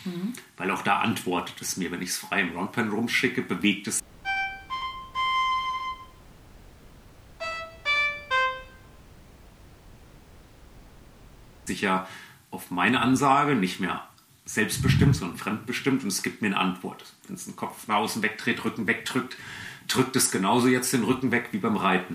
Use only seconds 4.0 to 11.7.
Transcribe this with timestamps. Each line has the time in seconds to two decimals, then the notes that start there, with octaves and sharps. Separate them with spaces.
4.25 G5
4.70 C6
5.15 C6
7.41 E5
7.86 D5
8.31 C5